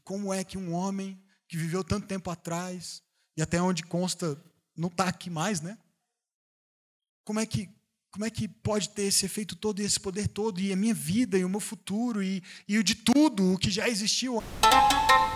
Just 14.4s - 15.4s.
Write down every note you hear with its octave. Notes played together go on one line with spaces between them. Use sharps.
A3
C4 G#5
C#4
A5
C4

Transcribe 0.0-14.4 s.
Como é que um homem que viveu tanto tempo atrás, e até onde consta, não está aqui mais, né? Como é que como é que pode ter esse efeito todo e esse poder todo, e a minha vida, e o meu futuro, e, e o de tudo, o que já existiu ou